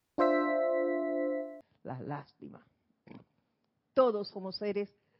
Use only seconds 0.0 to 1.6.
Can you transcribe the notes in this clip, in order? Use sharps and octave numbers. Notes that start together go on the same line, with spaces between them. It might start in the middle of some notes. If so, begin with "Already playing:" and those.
D4 F4 C5 E5 B6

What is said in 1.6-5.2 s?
la lástima. Todos somos seres